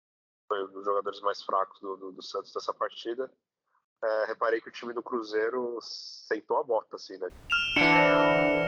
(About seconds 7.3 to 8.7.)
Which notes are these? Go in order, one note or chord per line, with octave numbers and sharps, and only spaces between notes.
F6 E7 F7
D3 E3 D4 A5 C#7
C5 D5 A#6 C#7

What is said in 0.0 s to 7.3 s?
foi um dos jogadores mais fracos do, do, do Santos dessa partida é, reparei que o time do Cruzeiro sentou a bota, assim, né?